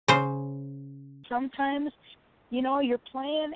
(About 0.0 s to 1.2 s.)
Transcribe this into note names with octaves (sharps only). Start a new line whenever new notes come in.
C#3 C5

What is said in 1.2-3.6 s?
sometimes you know you're playing